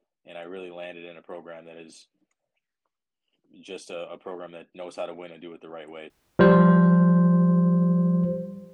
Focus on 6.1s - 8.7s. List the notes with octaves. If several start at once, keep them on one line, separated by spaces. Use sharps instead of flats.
F3 G3 C5